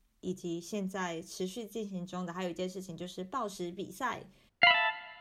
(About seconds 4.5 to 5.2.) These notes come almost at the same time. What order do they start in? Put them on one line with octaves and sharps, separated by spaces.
F5 B5 E5 A5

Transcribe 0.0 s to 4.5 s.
以及现在持续进行中的还有一件事情就是报时比赛。